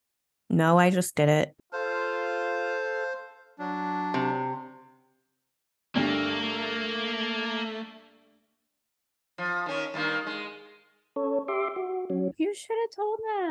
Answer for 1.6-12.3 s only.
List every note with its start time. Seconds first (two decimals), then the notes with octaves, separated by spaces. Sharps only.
1.73 F4 A4 C5 F5
3.58 F#3 D4
4.14 C3
5.95 D2 G2 A3 A#3
9.38 F3
9.66 D#3 C#4
9.94 G2 D#3 A#3
10.27 G#3
11.16 C#4 A4 C#5
11.48 G4 E5 C6 D6
11.76 F#4
12.10 F#3 C#4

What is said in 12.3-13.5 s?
You should have told them.